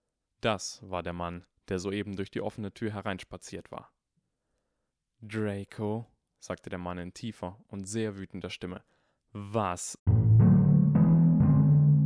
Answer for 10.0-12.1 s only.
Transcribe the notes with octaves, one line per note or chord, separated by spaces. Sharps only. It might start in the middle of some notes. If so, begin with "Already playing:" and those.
A1 A2
D3 F#3 G#3 A3
E3 G#3 B3
D3 G#3 A3 C4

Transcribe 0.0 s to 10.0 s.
Das war der Mann, der soeben durch die offene Tür hereinspaziert war. Draco, sagte der Mann in tiefer und sehr wütender Stimme, was